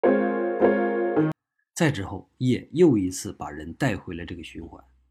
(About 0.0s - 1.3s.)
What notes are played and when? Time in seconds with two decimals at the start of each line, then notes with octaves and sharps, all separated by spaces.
0.03 G#3 C4 F4 A#4 C#5
0.60 G#3 C4 F4 A#4 C#5
1.16 D#3